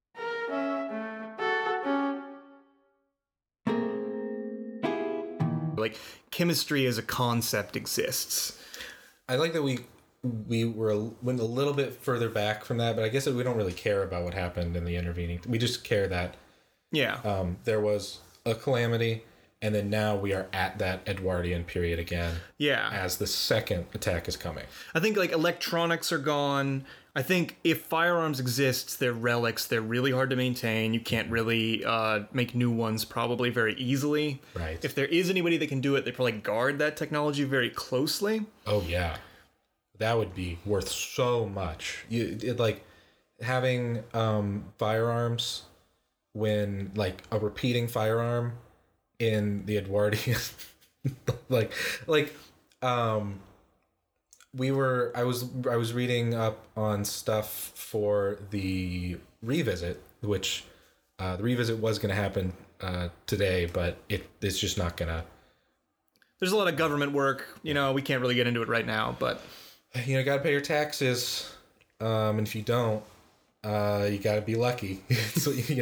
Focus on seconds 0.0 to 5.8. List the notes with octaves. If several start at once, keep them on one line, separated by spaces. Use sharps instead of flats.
A#4 A#5
C#4 E5
A3
F#4 A4
C#4 G4
A3 A#3 C4 G#4 A#4
B3 E4 F4 G4 G#4
A#2 D#3 E3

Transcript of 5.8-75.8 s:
like chemistry as a concept exists. I like that we we were went a little bit further back from that, but I guess we don't really care about what happened in the intervening. We just care that Yeah. um, there was a calamity, and then now we are at that Edwardian period again. Yeah. as the second attack is coming. I think like electronics are gone. I think if firearms exist, they're relics. They're really hard to maintain. You can't really uh, make new ones probably very easily. Right. If there is anybody that can do it, they probably guard that technology very closely. Oh yeah, that would be worth so much. You it, like having um, firearms when like a repeating firearm in the Edwardian, like like um, we were. I was I was reading up on stuff for the revisit, which uh, the revisit was going to happen uh, today, but it it's just not gonna. There's a lot of government work. You know, we can't really get into it right now, but you know, got to pay your taxes. Um, and if you don't, uh, you got to be lucky. so, you